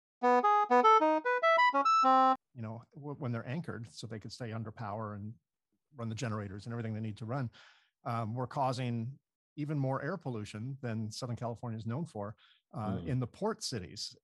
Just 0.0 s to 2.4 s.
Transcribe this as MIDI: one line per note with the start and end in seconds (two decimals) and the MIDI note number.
0.23 0.39 59
0.44 0.63 68
0.70 0.80 59
0.84 0.97 69
1.01 1.18 63
1.25 1.38 71
1.43 1.56 76
1.58 1.69 83
1.74 1.81 61
1.85 2.03 88
2.03 2.32 60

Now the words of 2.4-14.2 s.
you know, when they're anchored, so they could stay under power and run the generators and everything they need to run, um, were causing even more air pollution than Southern California is known for uh, mm. in the port cities.